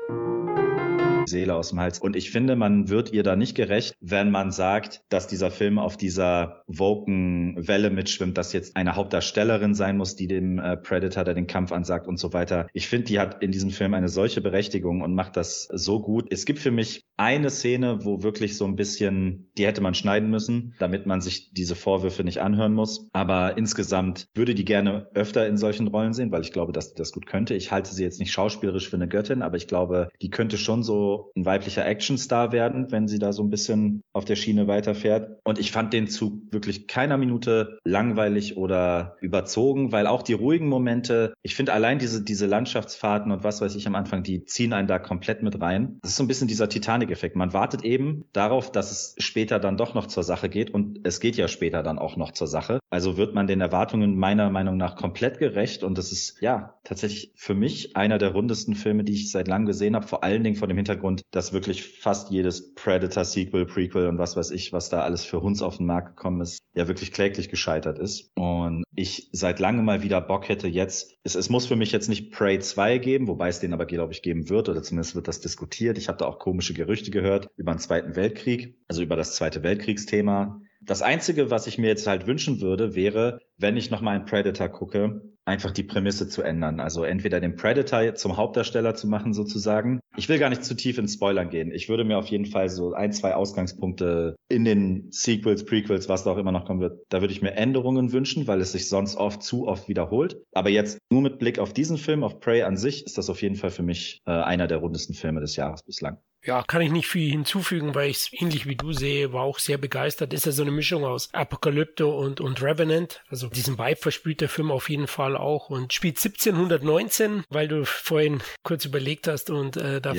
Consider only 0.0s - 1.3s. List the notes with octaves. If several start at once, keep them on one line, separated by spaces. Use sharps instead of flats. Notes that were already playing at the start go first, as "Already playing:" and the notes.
Already playing: A#4
A#2
F3
F3
G#4
C#3 G4
F3
F4
F3
F4
C#3